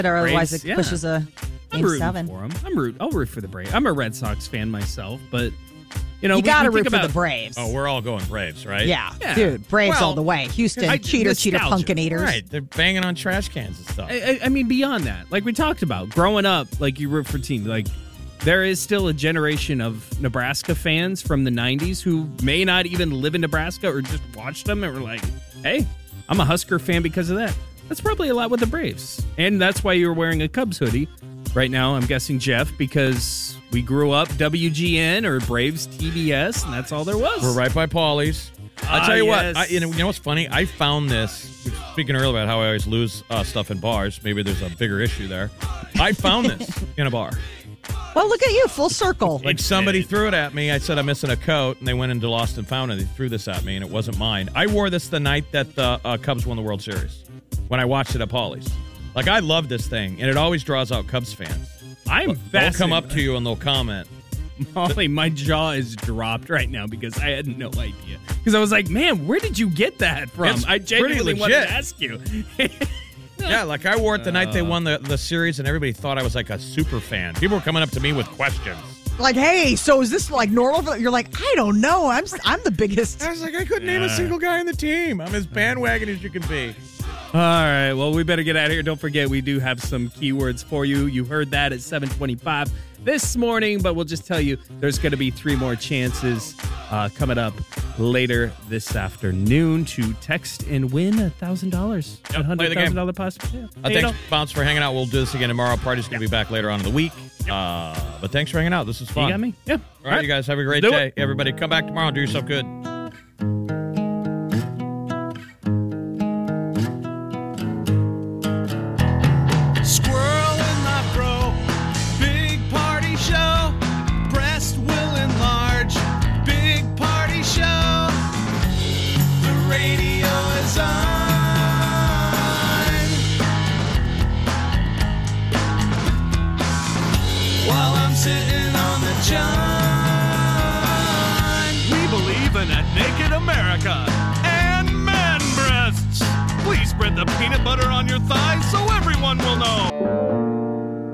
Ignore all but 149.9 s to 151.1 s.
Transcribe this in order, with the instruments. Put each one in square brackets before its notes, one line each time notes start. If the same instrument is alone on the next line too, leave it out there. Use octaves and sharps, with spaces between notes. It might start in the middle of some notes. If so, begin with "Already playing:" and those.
Already playing: [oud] D2 D3
[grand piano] G3
G#2 G#3
C4
A#2 A#3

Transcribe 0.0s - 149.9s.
Or otherwise, Braves, it pushes a I'm game rooting seven. for them. I'm root. I'll root for the Braves. I'm a Red Sox fan myself, but you know, you we- got to we root think for about- the Braves. Oh, we're all going Braves, right? yeah. Yeah. dude, Braves Well, all the way. Houston, I- cheater, cheater, nostalgia. pumpkin eaters. Right. They're banging on trash cans and stuff. I, I- I mean, beyond that, like we talked about, growing up, like you root for teams. Like there is still a generation of Nebraska fans from the '90s who may not even live in Nebraska or just watched them and were like, "Hey, I'm a Husker fan because of that." That's probably a lot with the Braves, and that's why you're wearing a Cubs hoodie right now. I'm guessing Jeff because we grew up WGN or Braves TBS, and that's all there was. We're right by Paulie's. I Ah, tell you yes. what, I, you, know, you know what's funny? I found this. Speaking earlier about how I always lose uh, stuff in bars, maybe there's a bigger issue there. I found this in a bar. Well, look at you, full circle. Like somebody threw it at me. I said I'm missing a coat, and they went into Lost and Found and They threw this at me, and it wasn't mine. I wore this the night that the uh, Cubs won the World Series when I watched it at Paulie's. Like I love this thing, and it always draws out Cubs fans. I'm They'll come up to you and they'll comment. Molly, my jaw is dropped right now because I had no idea. Because I was like, man, where did you get that from? It's I genuinely pretty wanted legit. to ask you. Yeah, like I wore it the night they won the, the series, and everybody thought I was like a super fan. People were coming up to me with questions. Like, hey, so is this like normal? For, you're like, I don't know. I'm I'm the biggest. I was like, I couldn't name a single guy on the team. I'm as bandwagon as you can be. All right, well, we better get out of here. Don't forget, we do have some keywords for you. You heard that at 725 this morning, but we'll just tell you there's going to be three more chances uh, coming up later this afternoon to text and win a $1,000. play the $100,000 possible. Yeah. Uh, Hey, thanks, Bounce, for hanging out. We'll do this again tomorrow. Party's going to be back later on in the week. Uh, but thanks for hanging out. This is fun. you got me? Yeah. All right, you guys have a great day. Everybody, come back tomorrow. Do yourself good. Spread the peanut butter on your thighs so everyone will know.